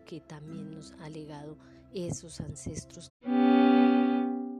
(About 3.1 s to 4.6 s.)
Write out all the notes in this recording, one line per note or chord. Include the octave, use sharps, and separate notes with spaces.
B3 C#4 G4